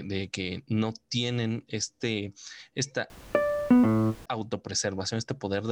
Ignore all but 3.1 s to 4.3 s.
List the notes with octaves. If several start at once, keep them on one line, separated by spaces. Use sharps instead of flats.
D5
B3
A2